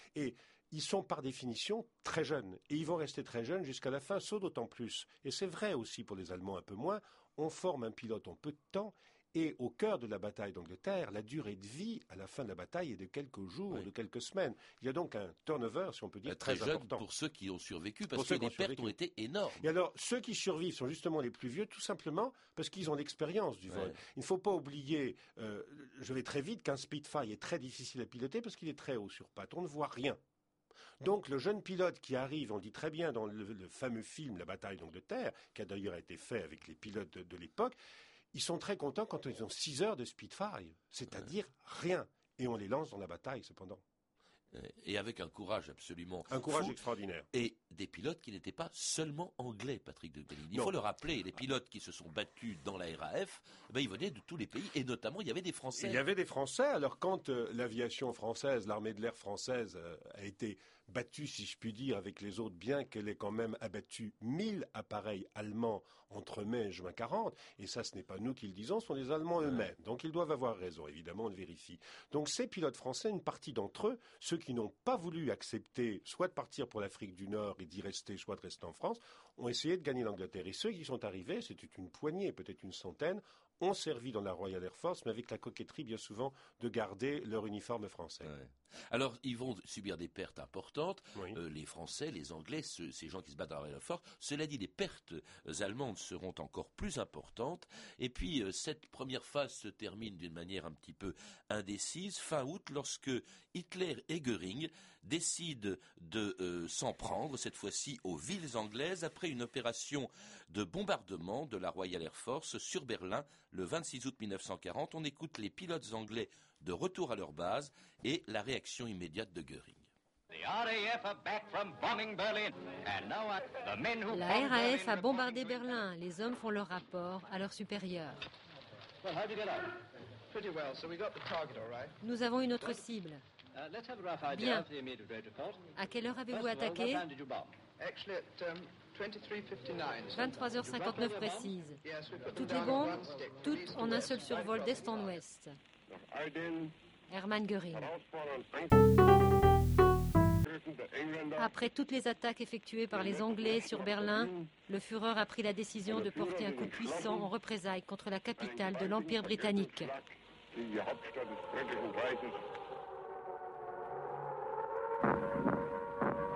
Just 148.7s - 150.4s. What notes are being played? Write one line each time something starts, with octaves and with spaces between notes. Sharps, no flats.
E2 B2 G3 C4 A4
F#4
G4
G4
G4
E1 E2 B2 G4
F#4
A1 G2 E3 G3 E4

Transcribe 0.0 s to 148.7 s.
Et ils sont par définition très jeunes et ils vont rester très jeunes jusqu'à la fin, saut d'autant plus. Et c'est vrai aussi pour les Allemands un peu moins. On forme un pilote en peu de temps et au cœur de la bataille d'Angleterre, la durée de vie à la fin de la bataille est de quelques jours, de quelques semaines. Il y a donc un turnover, si on peut dire, très, très important. Pour ceux qui ont survécu, parce que les pertes ont été énormes. Et alors, ceux qui survivent sont justement les plus vieux, tout simplement parce qu'ils ont l'expérience du vol. Il ne faut pas oublier, euh, je vais très vite, qu'un Spitfire est très difficile à piloter parce qu'il est très haut sur pattes. On ne voit rien. Donc le jeune pilote qui arrive, on dit très bien dans le, fameux film La bataille d'Angleterre, qui a d'ailleurs été fait avec les pilotes de l'époque, ils sont très contents quand ils ont 6 heures de Spitfire, c'est-à-dire rien. Et on les lance dans la bataille, cependant. Euh, et avec un courage absolument un courage extraordinaire. Et des pilotes qui n'étaient pas seulement anglais Patrick de Bellini. Il faut le rappeler les pilotes qui se sont battus dans la RAF eh ben, ils venaient de tous les pays et notamment il y avait des français. Il y avait des français. Alors quand euh, l'aviation française l'armée de l'air française euh, a été battue si je puis dire avec les autres bien qu'elle ait quand même abattu 1000 appareils allemands entre mai et juin 40 et ça ce n'est pas nous qui le disons ce sont les allemands eux-mêmes. Donc ils doivent avoir raison. Évidemment on le vérifie. Donc ces pilotes français une partie d'entre eux ceux qui n'ont pas voulu accepter soit de partir pour l'Afrique du Nord et d'y rester, soit de rester en France, ont essayé de gagner l'Angleterre. Et ceux qui sont arrivés, c'était une poignée, peut-être une centaine, ont servi dans la Royal Air Force, mais avec la coquetterie bien souvent de garder leur uniforme français. Alors, ils vont subir des pertes importantes, euh, les Français, les Anglais, ces gens qui se battent dans la Royal Air Force. Cela dit, les pertes euh, allemandes seront encore plus importantes. Et puis, euh, cette première phase se termine d'une manière un petit peu indécise, fin août, lorsque Hitler et Goering décident de s'en prendre, cette fois-ci aux villes anglaises, après une opération de bombardement de la Royal Air Force sur Berlin le 26 août 1940. On écoute les pilotes anglais de retour à leur base et la réaction immédiate de Goering. La RAF a bombardé Berlin. Les hommes font leur rapport à leur supérieur. Nous avons une autre cible. Uh, Bien. À quelle heure avez-vous attaqué 23h59 précise. Toutes les bombes, toutes en un seul survol d'est en ouest. Hermann Göring.